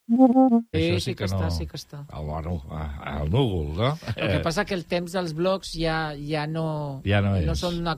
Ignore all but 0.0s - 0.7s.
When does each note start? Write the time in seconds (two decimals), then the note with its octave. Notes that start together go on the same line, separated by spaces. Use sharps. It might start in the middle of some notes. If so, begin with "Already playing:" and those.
0.09 A#3
0.17 C4
0.28 A#3
0.34 C4
0.50 A#3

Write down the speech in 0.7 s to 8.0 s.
això sí sí que que, no... està, sí que està. Al, bueno, a- al núvol, no? El que passa que el temps dels blogs ja, ja no, Ja no és. no són una